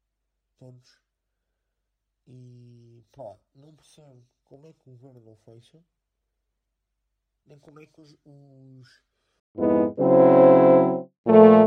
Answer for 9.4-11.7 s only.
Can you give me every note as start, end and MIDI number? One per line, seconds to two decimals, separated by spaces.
9.58 9.85 41
9.58 9.85 44
9.58 9.85 56
9.58 9.85 59
9.58 9.85 64
9.99 10.99 49
9.99 10.99 54
9.99 10.99 60
9.99 10.99 64
9.99 10.99 72
11.27 11.62 46
11.27 11.62 53
11.27 11.62 57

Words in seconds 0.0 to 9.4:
Todos. E pá, não percebo como é que o governo não fecha, nem como é que os, os,